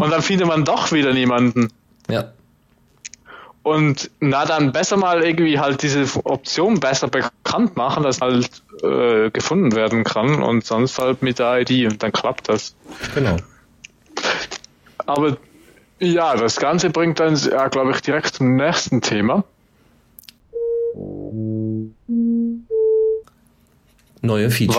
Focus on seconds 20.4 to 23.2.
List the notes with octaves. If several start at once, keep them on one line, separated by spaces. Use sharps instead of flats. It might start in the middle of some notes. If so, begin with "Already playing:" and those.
A#4
G1
A2
A#3
A4